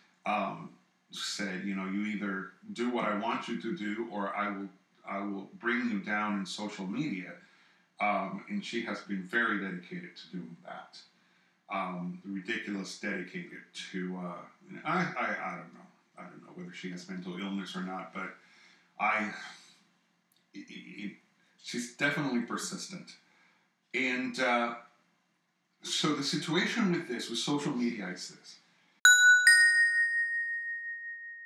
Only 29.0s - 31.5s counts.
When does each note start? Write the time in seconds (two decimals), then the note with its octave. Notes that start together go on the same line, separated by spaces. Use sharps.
29.05 F#6
29.47 A#6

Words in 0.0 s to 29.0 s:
um, said, you know, you either do what I want you to do, or I will I will bring you down in social media. Um, and she has been very dedicated to doing that. Um, ridiculous dedicated to. Uh, I, I I don't know. I don't know whether she has mental illness or not, but I. it, it, she's definitely persistent. And uh, so the situation with this, with social media, is this,